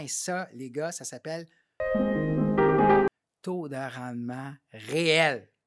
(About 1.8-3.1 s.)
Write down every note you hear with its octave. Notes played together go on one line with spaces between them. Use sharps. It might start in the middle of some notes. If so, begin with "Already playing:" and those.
Already playing: C5 D#5
G#3 C4
D#3
G#3 C4
D#3 G4 A#4
G4
G#3 C4 G#4
G4